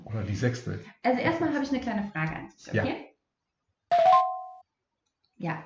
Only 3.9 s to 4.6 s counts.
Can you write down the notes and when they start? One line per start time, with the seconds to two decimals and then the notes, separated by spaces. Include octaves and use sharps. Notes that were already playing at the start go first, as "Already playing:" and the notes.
3.91 F5
3.98 E5
4.05 F#5
4.12 C6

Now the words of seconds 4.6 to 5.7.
Ja. ja,